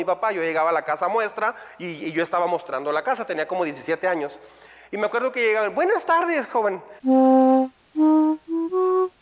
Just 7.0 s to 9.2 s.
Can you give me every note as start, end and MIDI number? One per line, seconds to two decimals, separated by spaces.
7.05 7.62 60
7.96 8.31 63
8.49 8.70 64
8.70 9.04 66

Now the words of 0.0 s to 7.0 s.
papá, yo llegaba a la casa muestra y, yo estaba mostrando la casa, tenía como 17 años. Y me acuerdo que llegaban, buenas tardes, joven,